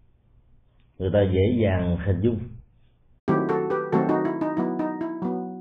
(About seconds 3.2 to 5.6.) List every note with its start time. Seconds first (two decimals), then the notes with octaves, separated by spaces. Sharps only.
3.28 D#3 F#3 A3 C4 E4 G4
3.49 F#4 A4
3.70 G4 B4
3.93 D#3 F#3 A3 C4 F#4 A4
4.09 D#4 F#4
4.25 E4
4.41 D#4
4.57 F#3 B3 E4
4.79 D#4
5.01 E4
5.22 F#3 B3